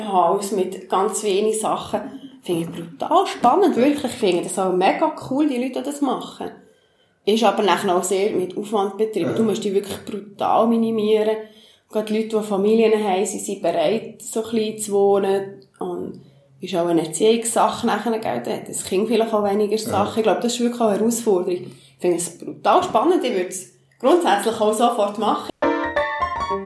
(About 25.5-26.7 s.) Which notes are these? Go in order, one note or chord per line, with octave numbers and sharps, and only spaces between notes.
D4 E4 A#4 C5 D5
A#6
D5 A5 C#6 A6 B6
F5 C6
A#5 C#6
G3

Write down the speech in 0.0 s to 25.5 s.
House mit ganz wenigen Sachen. Finde ich brutal spannend, wirklich. Ich finde das auch mega cool, die Leute, die das machen. Ist aber nachher auch sehr mit Aufwand betrieben. Du musst die wirklich brutal minimieren. Gerade Leute, die Familien haben, sie sind bereit, so klein zu wohnen. Und ist auch eine Erziehungssache nachher, gell? Das Kind vielleicht auch weniger Sachen. Ich glaube, das ist wirklich auch eine Herausforderung. Ich finde es brutal spannend. Ich würde es grundsätzlich auch sofort machen.